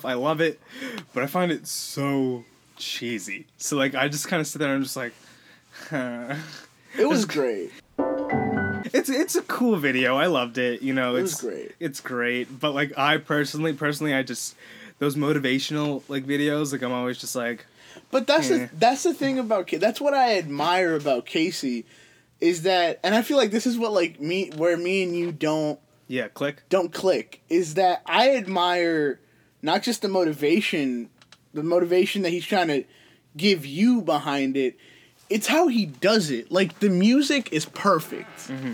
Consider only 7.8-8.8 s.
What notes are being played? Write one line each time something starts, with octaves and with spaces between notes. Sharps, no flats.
D4 F#4 B4 C5 E5
G#2 C3 A3 F#5 G5 B6
G2 F#6